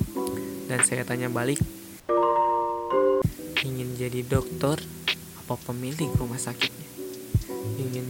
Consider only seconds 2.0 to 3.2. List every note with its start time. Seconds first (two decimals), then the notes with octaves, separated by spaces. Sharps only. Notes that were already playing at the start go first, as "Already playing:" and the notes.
2.09 F4 A#4 D5 D6
2.17 A#5
2.23 C6
2.36 A#5
2.90 D4 G4 C5 C6